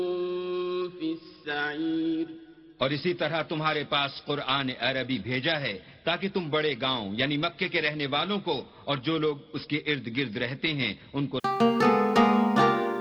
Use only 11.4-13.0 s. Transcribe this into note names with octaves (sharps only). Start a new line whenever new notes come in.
G4
A#3
G#3 B3 A4
G#3 A#3 B3 A#4
D4 F4 G4 A#4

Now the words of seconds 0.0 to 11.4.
في السعير. اور اسی طرح تمہارے پاس قرآن عربی بھیجا ہے تاکہ تم بڑے گاؤں یعنی مکے کے رہنے والوں کو اور جو لوگ اس کے ارد گرد رہتے ہیں ان کو